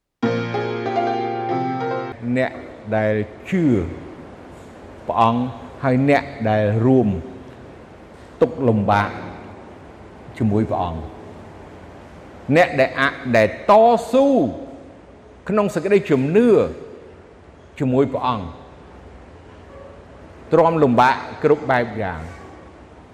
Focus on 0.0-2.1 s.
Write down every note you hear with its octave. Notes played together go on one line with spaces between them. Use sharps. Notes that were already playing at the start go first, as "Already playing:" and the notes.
A#2 F3 A#4
G#4
G4
F4
G4
C3 F3
A#4
C5